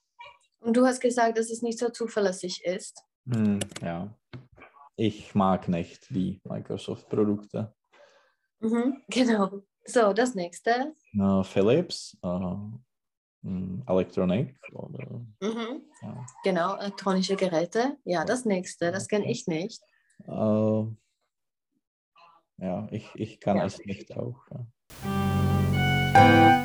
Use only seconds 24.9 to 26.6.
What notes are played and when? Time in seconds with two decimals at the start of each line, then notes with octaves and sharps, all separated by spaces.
25.02 F#1 G3 G4
25.75 F#5
26.15 G#2 E3 B3 F#5 G5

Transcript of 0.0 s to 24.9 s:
Und du hast gesagt, dass es nicht so zuverlässig ist. Hm, ja, ich mag nicht die Microsoft-Produkte. Mhm. Genau. So, das nächste. Äh, Philips, äh, hm, Electronic oder Mhm. ja. Genau, elektronische Geräte. Ja, das nächste, das kenne ich nicht. Äh, ja, ich, ich kann Ja. es nicht auch. Ja.